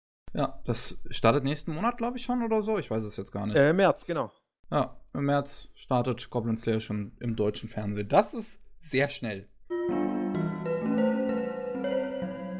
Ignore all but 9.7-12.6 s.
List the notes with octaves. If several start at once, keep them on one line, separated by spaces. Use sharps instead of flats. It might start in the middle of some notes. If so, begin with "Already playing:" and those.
Already playing: F4
G3 B3 D4
E3 F#4
B4
A3 C#4
C5
G3 B4
C4
C#5
C5
F#3